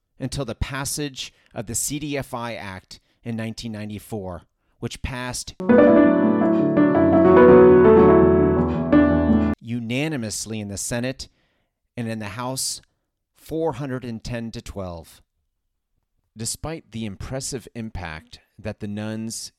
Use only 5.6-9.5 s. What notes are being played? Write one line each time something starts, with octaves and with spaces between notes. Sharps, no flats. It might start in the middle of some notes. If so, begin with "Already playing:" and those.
Already playing: F#3
A2 B3 B4
D4 D5
A2 E4
D4
F#3
A2
F#3 E4
D3
F#3 D4
F#2 E4
F#3 E4
F#3 F#4
E2
B3 B4
D3 F#3 F#4
D3
E2 A3 A4
F#3 F#4
D3
E4
E2
D3
E2
E2
E2 D4
E2
A2